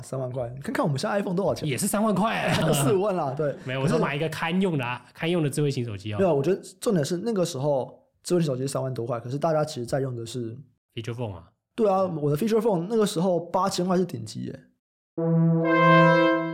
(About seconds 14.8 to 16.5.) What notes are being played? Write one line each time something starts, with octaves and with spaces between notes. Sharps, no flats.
E3
E4 C5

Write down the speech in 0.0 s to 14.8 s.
三万块，你看看我们现在 iPhone 多少钱？也是三万块， 四五万啦。对， 没有，我是买一个堪用的、啊、堪用的智慧型手机哦。没有，我觉得重点是那个时候智慧型手机三万多块，可是大家其实在用的是 Feature Phone 啊。对啊，我的 Feature Phone 那个时候八千块是顶级耶，